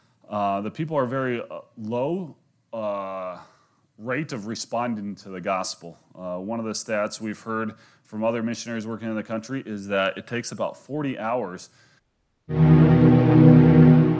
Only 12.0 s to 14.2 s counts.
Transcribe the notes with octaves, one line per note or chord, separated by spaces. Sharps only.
E2 B2 D#3